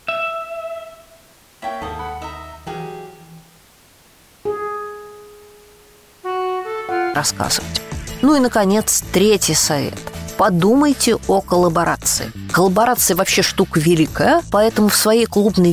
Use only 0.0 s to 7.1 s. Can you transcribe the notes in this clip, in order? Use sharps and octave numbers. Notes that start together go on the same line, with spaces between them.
E5
A#3 E4 C#5 E5 G5
D#2 G#2 A4 D#6
F#5 B5
D#4 E5 A#5
E3 F#3 G4 G#4 F5
G#4
F#4
A4
F4 F#5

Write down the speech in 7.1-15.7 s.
рассказывать. Ну и, наконец, третий совет. Подумайте о коллаборации. Коллаборация вообще штука великая, поэтому в своей клубной